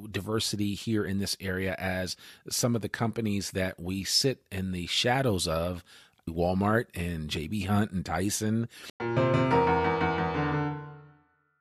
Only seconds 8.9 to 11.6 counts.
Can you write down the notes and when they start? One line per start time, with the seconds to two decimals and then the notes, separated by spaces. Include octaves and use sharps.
9.00 A#2
9.16 C3 C5
9.34 C3
9.51 E2 A#4
9.67 E2
9.84 E2
10.01 E2
10.18 E2
10.34 D3
10.52 D3